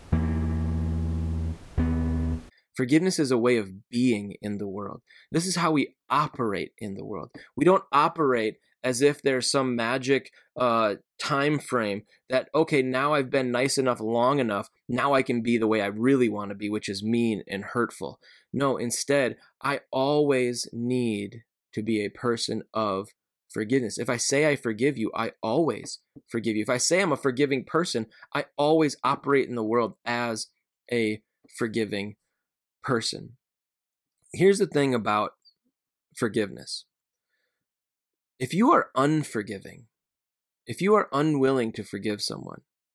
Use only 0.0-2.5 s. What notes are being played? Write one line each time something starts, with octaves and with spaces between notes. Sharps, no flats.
E2 E3 A#3
D#2 B3